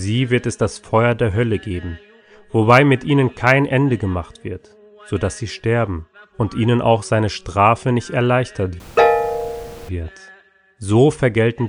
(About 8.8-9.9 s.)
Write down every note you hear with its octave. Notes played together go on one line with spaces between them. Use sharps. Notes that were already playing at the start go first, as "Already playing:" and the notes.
A#4 B4 D#5 F5 G#5 A5